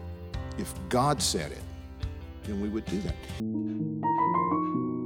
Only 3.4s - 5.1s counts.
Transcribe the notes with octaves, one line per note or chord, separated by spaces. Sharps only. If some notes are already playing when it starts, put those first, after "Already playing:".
Already playing: A2
D#4
D#3
E4 A#5
B5
F3
C6
D#4 C#6
B2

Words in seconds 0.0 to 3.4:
If God said it, then we would do that.